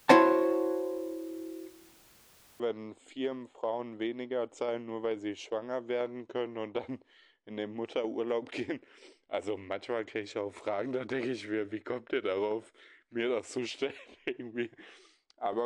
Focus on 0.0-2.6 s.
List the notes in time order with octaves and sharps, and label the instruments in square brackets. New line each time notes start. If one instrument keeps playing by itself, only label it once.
[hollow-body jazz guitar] E4 F#4 C5 C#5 F#5 A5